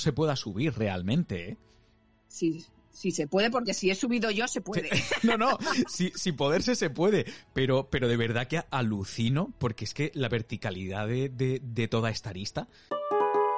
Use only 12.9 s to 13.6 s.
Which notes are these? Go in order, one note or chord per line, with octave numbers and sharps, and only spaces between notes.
D5
G#4
B4
G#4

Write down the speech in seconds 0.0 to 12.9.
se pueda subir realmente. ¿eh? Sí, sí se puede, porque si he subido yo, se puede. no, no, si, si poderse se puede, pero, pero de verdad que alucino, porque es que la verticalidad de, de, toda esta arista